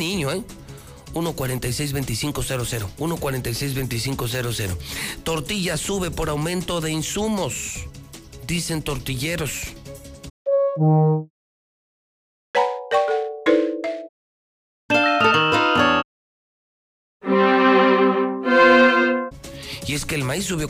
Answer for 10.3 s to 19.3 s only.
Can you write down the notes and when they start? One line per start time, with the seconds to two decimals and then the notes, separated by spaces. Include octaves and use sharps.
10.47 C#5
10.78 D#3
12.55 B4 C#5 F#5 G#5 A#5 B5
12.91 A#4 D5 G5 C#6
13.08 A4 F#5
13.46 D#4 E4 A4 B4 C5 D5
13.84 E5
14.90 D4 F5 G6 E7 G7
15.04 E6 A#6 D#7
15.20 A3 A4 D#6 F6 F7
15.34 D#3 F#7
15.52 D#4 F4 B4
15.75 E2 D4 C#5
17.25 G3 C4
18.46 B3 F4 C5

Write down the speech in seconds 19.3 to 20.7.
Y es que el maíz subió